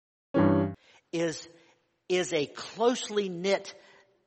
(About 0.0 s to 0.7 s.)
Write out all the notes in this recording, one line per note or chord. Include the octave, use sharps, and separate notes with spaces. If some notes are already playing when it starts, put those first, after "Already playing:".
G2 E3 G3 C#4